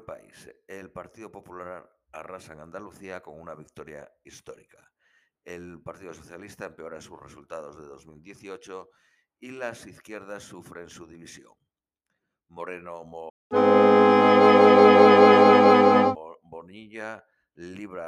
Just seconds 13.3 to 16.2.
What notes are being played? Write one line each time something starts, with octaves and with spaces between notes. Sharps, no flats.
G#2 G#3 B3 C4 G#4